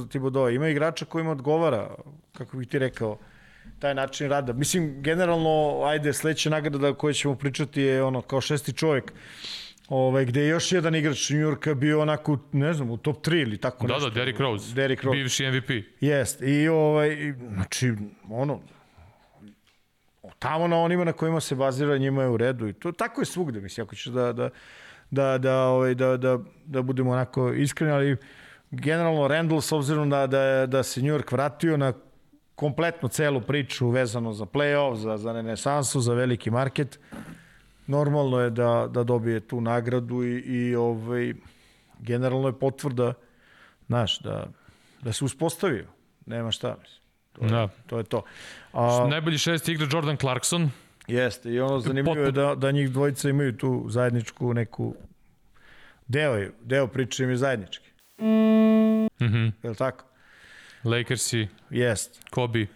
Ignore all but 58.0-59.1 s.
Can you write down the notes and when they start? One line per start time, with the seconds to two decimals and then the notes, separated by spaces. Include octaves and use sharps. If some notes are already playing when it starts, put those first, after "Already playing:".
58.22 A3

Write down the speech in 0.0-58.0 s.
za Tibodoa, ima igrača kojima odgovara, kako bih ti rekao, taj način rada. Mislim, generalno, ajde, sledeća nagrada o kojoj ćemo pričati je ono, kao šesti čovjek, ovaj, gde je još jedan igrač New Yorka bio onako, ne znam, u top 3 ili tako Da, nešto. da, Derrick Rose, Derrick Rose. bivši MVP. Jest. I ovaj, znači, ono, tamo na onima na kojima se bazira njima je u redu i to tako je svugde, mislim, ako ćeš da, da, da, da, ovaj, da, da, da budemo onako iskreni, ali generalno Randall, s obzirom da, da, da se New York vratio na kompletnu celu priču vezano za playoff, za, za renesansu, za veliki market, normalno je da, da dobije tu nagradu i, i ovaj, generalno je potvrda, znaš, da, da se uspostavio. Nema šta, mislim. To je, Da. to, je to. A, Najbolji šest igra Jordan Clarkson, jeste, i ono zanimljivo je da, da njih dvojica imaju tu zajedničku neku deo, je- deo priče im je zajednički.